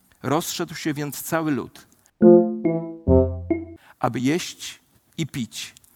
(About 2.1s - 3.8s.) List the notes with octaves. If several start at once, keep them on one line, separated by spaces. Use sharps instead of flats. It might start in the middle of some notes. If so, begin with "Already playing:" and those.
F3 A3
E3 E4
F2 C3
E4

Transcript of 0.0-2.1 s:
Rozszedł się więc cały lud,